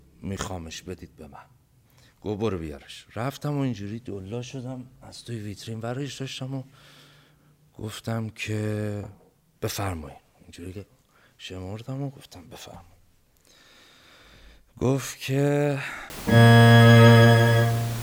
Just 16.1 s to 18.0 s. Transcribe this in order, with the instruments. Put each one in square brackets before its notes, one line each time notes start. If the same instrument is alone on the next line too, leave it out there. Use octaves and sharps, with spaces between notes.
[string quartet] A#2 A#3 G#6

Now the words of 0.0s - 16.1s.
میخوامش بدید به من. گفت برو بیارش. رفتم و اینجوری دلا شدم از توی ویترین ورش داشتم و گفتم که بفرمایید اینجوری که شمردم و گفتم بفرمایید گفت که